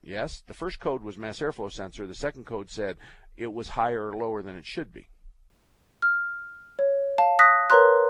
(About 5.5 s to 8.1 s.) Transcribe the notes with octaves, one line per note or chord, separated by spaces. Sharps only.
F6
C#5
F5 A5
D#6 F#6 A#6 B6
A#4 B4 C#5 A#5 C6 F#6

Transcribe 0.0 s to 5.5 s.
Yes, the first code was mass airflow sensor. The second code said it was higher or lower than it should be.